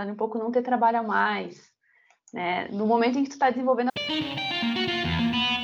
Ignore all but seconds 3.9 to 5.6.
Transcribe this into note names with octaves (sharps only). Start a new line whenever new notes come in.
D5
D#4
C#3
G5
F4
A#3
F#4
F4
E2
A#3
B3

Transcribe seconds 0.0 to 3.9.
um pouco não ter trabalho a mais. Né? No momento em que tu está desenvolvendo